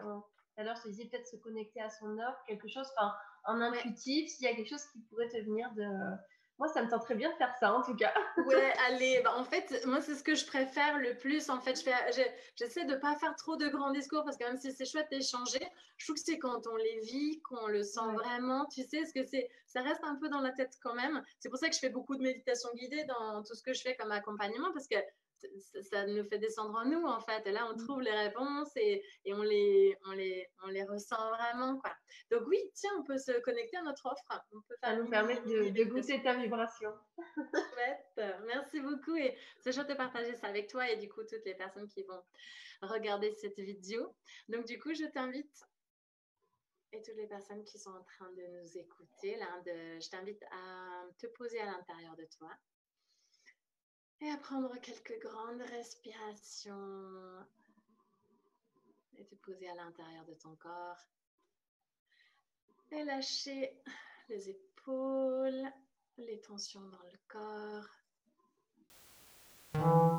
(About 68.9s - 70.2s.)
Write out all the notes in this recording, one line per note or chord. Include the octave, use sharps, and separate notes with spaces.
D#3 E3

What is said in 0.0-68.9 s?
alors, je te disais peut-être se connecter à son offre, quelque chose, enfin, en intuitif, s'il y a quelque chose qui pourrait te venir de moi, ça me tente très bien de faire ça, en tout cas. ouais, allez. Bah, en fait, moi, c'est ce que je préfère le plus. En fait, j'essaie de ne pas faire trop de grands discours parce que même si c'est chouette d'échanger, je trouve que c'est quand on les vit, qu'on le sent vraiment. Tu sais, ce que c'est, ça reste un peu dans la tête quand même. C'est pour ça que je fais beaucoup de méditation guidée dans tout ce que je fais comme accompagnement parce que ça nous fait descendre en nous, en fait. Et là, on mm. trouve les réponses et, et on, les, on, les, on les ressent vraiment. Quoi. Donc oui, tiens, on peut se connecter à notre offre. On peut faire ça nous permet de, de, goûter ta vibration. Merci beaucoup. Et c'est chouette de partager ça avec toi et du coup, toutes les personnes qui vont regarder cette vidéo. Donc du coup, je t'invite et toutes les personnes qui sont en train de nous écouter, là, de, je t'invite à te poser à l'intérieur de toi et à prendre quelques grandes respirations et te poser à l'intérieur de ton corps. Et lâcher les épaules, les tensions dans le corps,